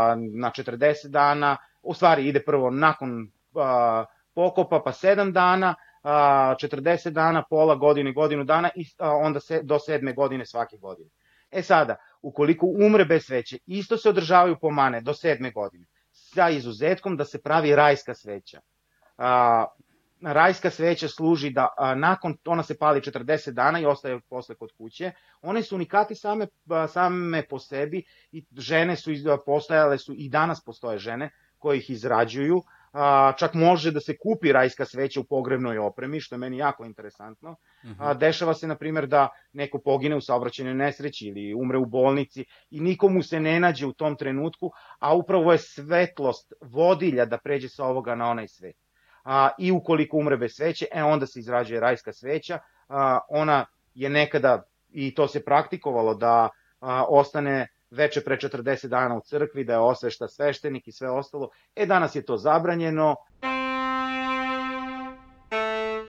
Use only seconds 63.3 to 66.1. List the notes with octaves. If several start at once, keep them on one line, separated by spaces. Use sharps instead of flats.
C4
A3